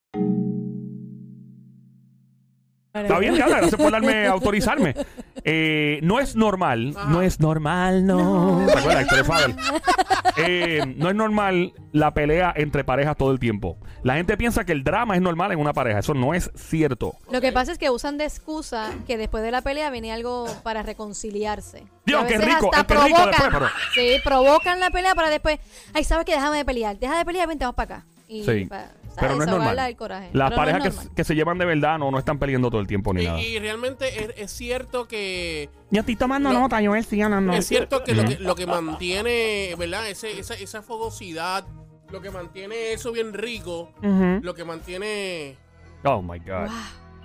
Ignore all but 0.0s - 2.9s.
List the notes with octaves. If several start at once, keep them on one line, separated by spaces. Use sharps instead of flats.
C3 F#3 G3 A3 D#4 G#4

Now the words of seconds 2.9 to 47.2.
eres. Está bien, diabla, gracias por darme, autorizarme. Eh, no es normal, no es normal, no. ¿Te acuerdas? Eh, no es normal la pelea entre parejas todo el tiempo. La gente piensa que el drama es normal en una pareja. Eso no es cierto. Lo que pasa es que usan de excusa que después de la pelea viene algo para reconciliarse. Dios, a qué rico, hasta qué rico después, pero- Sí, provocan la pelea para después. Ay, sabes que déjame de pelear. Deja de pelear, vente, vamos para acá. Y Sí. para, ¿sabes? Pero no es desahogarla normal. del coraje. Las Pero no es parejas que, normal. que se llevan de verdad no, no están peleando todo el tiempo ni nada. y, realmente es, es cierto que Yo estoy tomando No. nota, Joel, sí, no, no. es cierto que, lo que lo que mantiene, ¿verdad? Ese, esa, esa fogosidad, lo que mantiene eso bien rico, Ujú. lo que mantiene Oh my God.